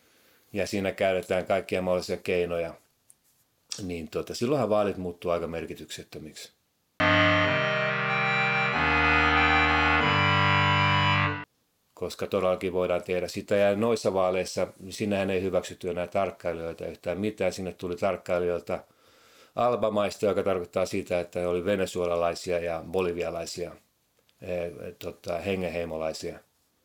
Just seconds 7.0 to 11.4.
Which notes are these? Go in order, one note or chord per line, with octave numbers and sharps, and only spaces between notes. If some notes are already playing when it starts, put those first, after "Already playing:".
Already playing: G2 F3 B3 D4 D#5
C3 D#3 G3
G5
D#2 D#3 B3 D4 G#5
G#5
G5
G#5
G2 D3 G3 B5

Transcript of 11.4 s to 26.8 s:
koska todellakin voidaan tehdä sitä. Ja noissa vaaleissa, sinnehän ei hyväksytty enää tarkkailijoita yhtään mitään. Sinne tuli tarkkailijoita Albamaista, joka tarkoittaa sitä, että oli venezuelalaisia ja bolivialaisia eh, tota, hengenheimolaisia.